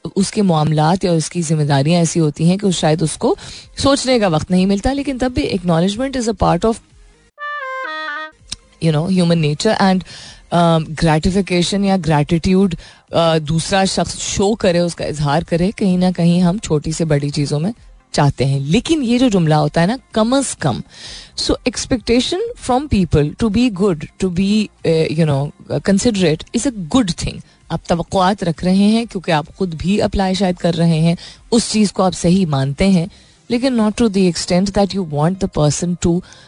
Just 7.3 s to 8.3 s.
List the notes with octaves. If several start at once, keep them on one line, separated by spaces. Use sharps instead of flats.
D5
C5
D#4
D4
D#4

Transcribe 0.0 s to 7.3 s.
उसके मामलात या उसकी जिम्मेदारियाँ ऐसी होती हैं कि शायद उसको सोचने का वक्त नहीं मिलता, लेकिन तब भी acknowledgement is a part of